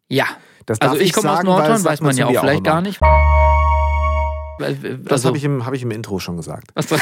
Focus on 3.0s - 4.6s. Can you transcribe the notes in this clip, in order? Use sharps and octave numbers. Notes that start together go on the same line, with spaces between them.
D2 D#5 A#5 C#6 C#7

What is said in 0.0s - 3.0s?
Ja. also ich, komme aus Nordhorn, weiß man ja auch vielleicht gar nicht.